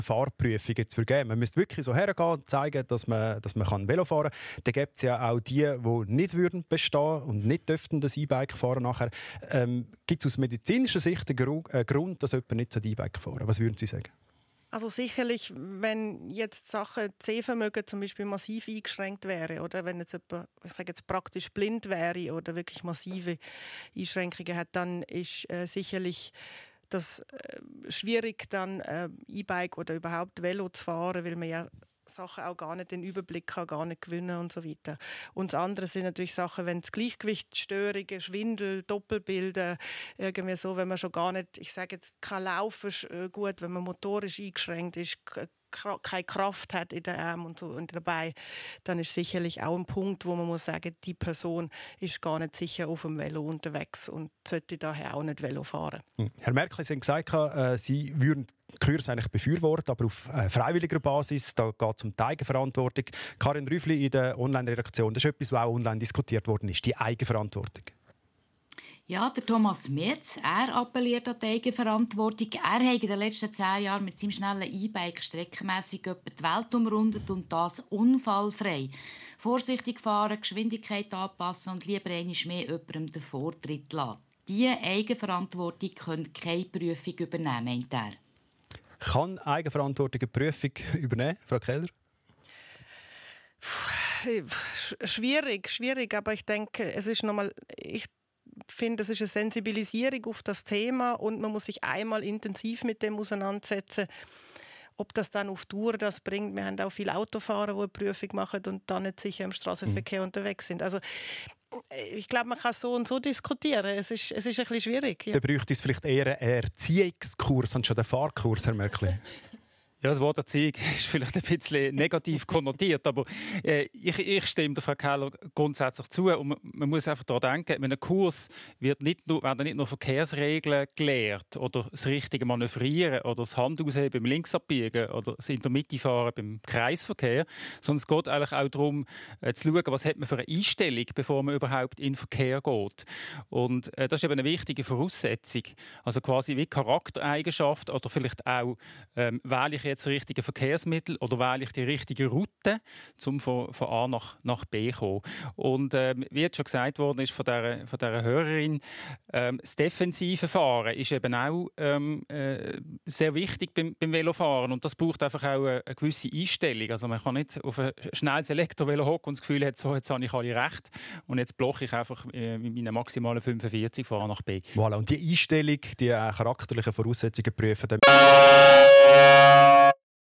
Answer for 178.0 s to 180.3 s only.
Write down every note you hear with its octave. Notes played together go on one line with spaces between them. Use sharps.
C#5 F5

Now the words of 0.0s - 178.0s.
Fahrprüfung jetzt vergeben, man müsste wirklich so hergehen und zeigen, dass man, dass man kann Velo fahren kann, dann gibt es ja auch die, die nicht würden bestehen und nicht dürften das E-Bike fahren nachher. Ähm, gibt es aus medizinischer Sicht einen Grund, dass jemand nicht E-Bike fahren? Was würden Sie sagen? Also sicherlich, wenn jetzt Sachen C-Vermögen zum Beispiel massiv eingeschränkt wäre oder? Wenn jetzt jemand, ich sage jetzt praktisch blind wäre oder wirklich massive Einschränkungen hat, dann ist äh, sicherlich das äh, schwierig, dann äh, E-Bike oder überhaupt Velo zu fahren, weil man ja Sachen auch gar nicht den Überblick haben, gar nicht gewinnen und so weiter. Und das andere sind natürlich Sachen, wenn es Gleichgewichtsstörungen, Schwindel, Doppelbilder, irgendwie so, wenn man schon gar nicht, ich sage jetzt, kann laufen äh, gut, wenn man motorisch eingeschränkt ist, keine Kraft hat in den Armen und so und dabei, dann ist sicherlich auch ein Punkt, wo man muss sagen, die Person ist gar nicht sicher auf dem Velo unterwegs und sollte daher auch nicht Velo fahren. Hm. Herr Merkel, Sie haben gesagt, äh, Sie würden Kurs eigentlich befürworten, aber auf äh, freiwilliger Basis. Da geht es um die Eigenverantwortung. Karin Rüffli in der Online-Redaktion, das ist etwas, was auch online diskutiert worden ist, die Eigenverantwortung. Ja, der Thomas Metz, er appelliert an die Eigenverantwortung. Er hat in den letzten zehn Jahren mit seinem schnellen E-Bike streckenmässig die Welt umrundet und das unfallfrei. Vorsichtig fahren, Geschwindigkeit anpassen und lieber einmal mehr jemandem den Vortritt lassen. Diese Eigenverantwortung können keine Prüfung übernehmen, meint er. Kann Eigenverantwortung eine Prüfung übernehmen, Frau Keller? Schwierig, schwierig, aber ich denke, es ist nochmal, ich finde, es ist eine Sensibilisierung auf das Thema und man muss sich einmal intensiv mit dem auseinandersetzen. Ob das dann auf Tour das bringt, wir haben auch viele Autofahrer, die eine Prüfung machen und dann nicht sicher im Straßenverkehr mhm. unterwegs sind. Also ich glaube, man kann so und so diskutieren. Es ist, es ist ein bisschen schwierig. Ja. Dann bräuchte es vielleicht eher einen Erziehungskurs anstatt einen Fahrkurs, Herr Merkel. Ja, das Wort Erziehung ist vielleicht ein bisschen negativ konnotiert, aber äh, ich, ich stimme der Frau Keller grundsätzlich zu. Und man, muss einfach daran denken, in einem Kurs wird nicht nur, werden nicht nur Verkehrsregeln gelehrt oder das richtige Manövrieren oder das Handausheben beim Linksabbiegen oder das Intermittifahren beim Kreisverkehr, sondern es geht eigentlich auch darum, äh, zu schauen, was hat man für eine Einstellung, bevor man überhaupt in den Verkehr geht. Und äh, das ist eben eine wichtige Voraussetzung. Also quasi wie Charaktereigenschaft oder vielleicht auch, ähm, wähle ich jetzt das richtige Verkehrsmittel oder wähle ich die richtige Route, um von, von A nach, nach B zu kommen. Und ähm, wie jetzt schon gesagt worden ist von dieser, von dieser Hörerin, ähm, das defensive Fahren ist eben auch ähm, äh, sehr wichtig beim, beim Velofahren und das braucht einfach auch eine, eine, gewisse Einstellung. Also man kann nicht auf ein schnelles Elektrovelo hocken und das Gefühl hat, so, jetzt habe ich alle recht und jetzt bloche ich einfach äh, mit meinen maximalen 45 von A nach B. Voilà. Und die Einstellung, die äh, charakterlichen Voraussetzungen prüfen, dann